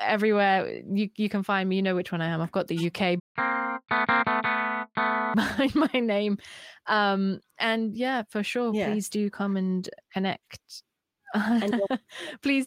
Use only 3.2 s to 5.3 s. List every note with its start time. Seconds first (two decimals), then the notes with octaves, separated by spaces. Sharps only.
3.38 A#3 C4
3.91 A3 B3
4.09 A#3 C4
4.27 A3 B3
4.44 A3 B3
4.97 A3 B3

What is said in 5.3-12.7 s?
behind my name. Um, and yeah, for sure, yeah. please do come and connect please